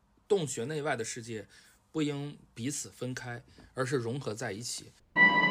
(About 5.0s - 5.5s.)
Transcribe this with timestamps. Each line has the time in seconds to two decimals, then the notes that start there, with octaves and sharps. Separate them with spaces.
5.17 B5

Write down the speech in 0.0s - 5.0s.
洞穴内外的世界。不应彼此分开，而是融合在一起。